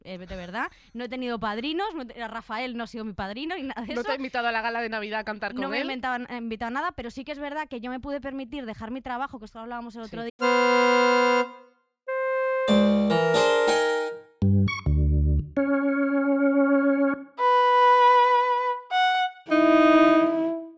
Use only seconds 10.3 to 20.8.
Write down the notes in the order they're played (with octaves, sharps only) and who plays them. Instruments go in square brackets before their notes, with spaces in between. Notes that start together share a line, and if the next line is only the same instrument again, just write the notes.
[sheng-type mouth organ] B3 C5 F6
[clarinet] C5
[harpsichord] C#2 D5
[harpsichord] E3 [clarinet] A#4
[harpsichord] D4 G#4 C5
D#4 G5 G#5
[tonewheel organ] G2
C#6
D2
C#4
[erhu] B4
F#5
[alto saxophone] D#4 [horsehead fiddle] E4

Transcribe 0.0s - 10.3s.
eh, de verdad. No he tenido padrinos, no he- Rafael no ha sido mi padrino ni nada de No eso. te he invitado a la gala de Navidad a cantar con No me he él. inventado, he invitado a nada, pero sí que es verdad que yo me pude permitir dejar mi trabajo, que esto lo hablábamos el otro Sí.